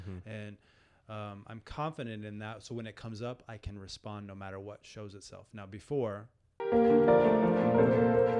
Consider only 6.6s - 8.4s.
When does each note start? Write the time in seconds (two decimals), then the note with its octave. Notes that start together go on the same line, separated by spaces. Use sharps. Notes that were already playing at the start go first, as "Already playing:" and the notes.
Already playing: G4 A#4
6.72 A#3
6.90 D3
7.08 F3 A#4 D5
7.25 A3
7.43 F3
7.61 A#2
7.74 A#4
7.78 C3 A4 C5
7.97 A#3
8.15 A#3